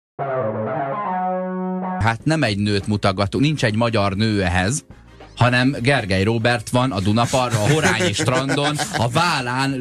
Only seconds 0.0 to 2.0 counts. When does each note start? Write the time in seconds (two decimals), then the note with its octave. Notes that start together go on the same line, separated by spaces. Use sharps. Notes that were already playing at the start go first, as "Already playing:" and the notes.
0.19 C#3
0.28 C3
0.40 A2
0.54 A2
0.66 C3
0.74 D#3
0.79 C#3
0.92 G#3
1.05 F#3
1.82 F#3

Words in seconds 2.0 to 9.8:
hát nem egy nőt mutogatunk, nincs egy magyar nő ehhez, hanem Gergely Robert van a Dunaparra, a Horányi strandon, a vállán